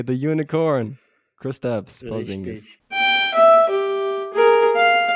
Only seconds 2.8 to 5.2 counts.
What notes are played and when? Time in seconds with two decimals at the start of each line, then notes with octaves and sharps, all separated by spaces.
2.93 G5
3.35 E5
3.70 G4
4.33 G#4 A#4
4.76 F5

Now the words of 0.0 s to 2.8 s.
The Unicorn. Christoph Porzingis. Richtig,